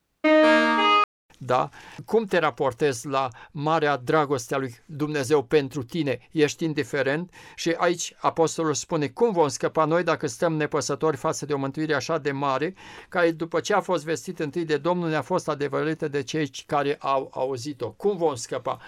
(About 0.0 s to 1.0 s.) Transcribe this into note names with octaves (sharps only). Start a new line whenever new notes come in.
D#4
A#3
D#4
G#4